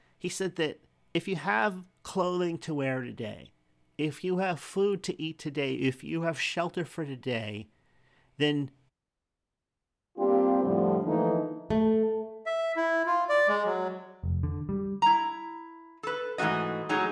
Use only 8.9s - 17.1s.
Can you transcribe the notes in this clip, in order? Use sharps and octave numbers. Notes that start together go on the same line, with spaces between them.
G3 A#3 C4 D4 F4 G4
F2 A2 D3 F3 G3
D3 E3 F3 A3 A#3 D#4
A3
E5
E4
F4
D5
G#3
F#3
F1
D3
G3
E4 A#5
A4 B4
G#2 E3 A3 F#4 D#5
A2 F#3 D#4 G#4